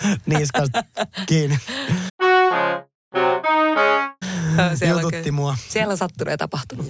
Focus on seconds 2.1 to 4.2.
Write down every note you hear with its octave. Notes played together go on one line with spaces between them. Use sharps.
F#4
C#3 F3 G#3
C3 F#3
D#4
C#3 G#3 C#4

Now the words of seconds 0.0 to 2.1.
niskasta kiinni.